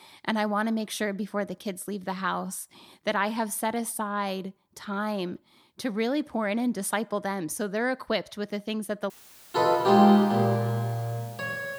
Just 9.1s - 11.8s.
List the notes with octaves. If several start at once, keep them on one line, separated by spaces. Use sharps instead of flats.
F4 A4 B4 D#5
G#3 D#4 F4 G4
A#2
C#5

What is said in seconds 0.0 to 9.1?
and I want to make sure before the kids leave the house that I have set aside time to really pour in and disciple them so they're equipped with the things that the